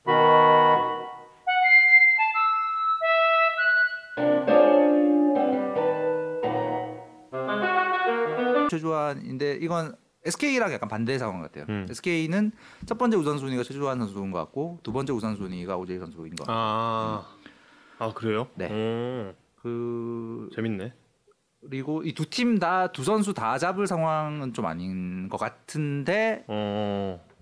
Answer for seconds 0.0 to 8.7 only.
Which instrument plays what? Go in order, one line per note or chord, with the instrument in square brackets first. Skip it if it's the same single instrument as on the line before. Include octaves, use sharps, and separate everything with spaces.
[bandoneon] B2 D#3 F#4 B5
[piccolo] F#5
C7
A5
E6
E5
F#6
[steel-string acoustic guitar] C3 F3 A#3 D4
C#4 D4 F4 G#4 C5 C#5
G3 B3 C4
G3
D#3 B4 A5
D#2 A#2 F#3 B3 A#5
[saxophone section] C3
G#3
F#4
F#4
F#4
A#3
D#3
B3
D4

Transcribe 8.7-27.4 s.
최주환인데 이건 SK랑 약간 반대 상황 같아요. 음. SK는 첫 번째 우선순위가 최주환 선수인 것 같고 두 번째 우선순위가 오재일 선수인 것 같고 아, 아 그래요? 네. 오, 그 재밌네. 그리고 이두팀다두 선수 다 잡을 상황은 좀 아닌 것 같은데 어,